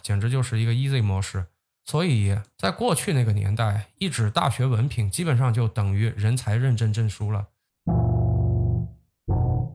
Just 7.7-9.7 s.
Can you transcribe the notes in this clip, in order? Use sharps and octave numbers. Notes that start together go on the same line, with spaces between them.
C#2 F#2 A#2 E3
G1 F2 B2 D#3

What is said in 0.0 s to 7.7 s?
简直就是一个 easy 模式。所以在过去那个年代，一纸大学文凭基本上就等于人才认证证书了。